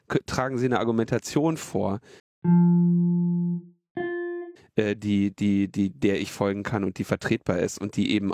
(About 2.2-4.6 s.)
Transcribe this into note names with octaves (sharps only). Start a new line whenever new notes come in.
F3
F4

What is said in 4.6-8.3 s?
äh, die, die, die, der ich folgen kann und die vertretbar ist und die eben